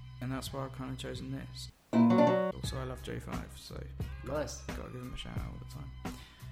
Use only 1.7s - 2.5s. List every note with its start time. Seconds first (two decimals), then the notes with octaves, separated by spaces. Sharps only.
1.93 A#2 E4
2.10 F#3
2.18 D4
2.27 F#3